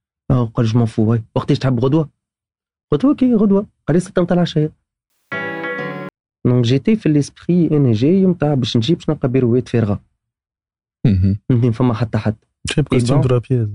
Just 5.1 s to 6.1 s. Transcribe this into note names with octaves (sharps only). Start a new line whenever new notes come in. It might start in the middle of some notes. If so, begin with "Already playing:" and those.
E3 G3 C#4
C#4
D3 F#3